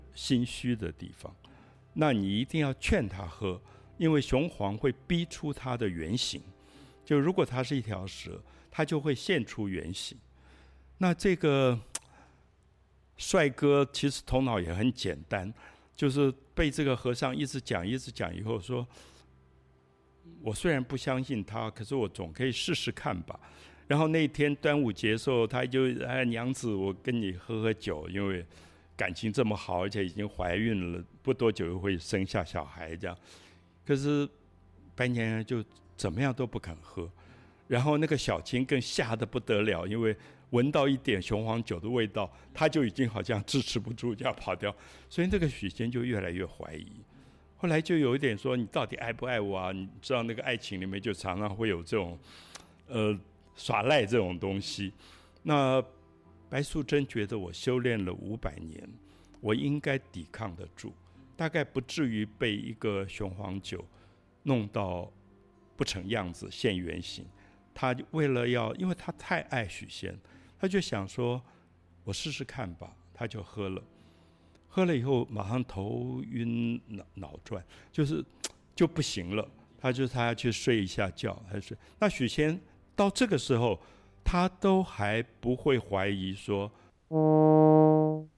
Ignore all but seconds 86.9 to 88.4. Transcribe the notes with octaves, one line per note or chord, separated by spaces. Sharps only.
D#3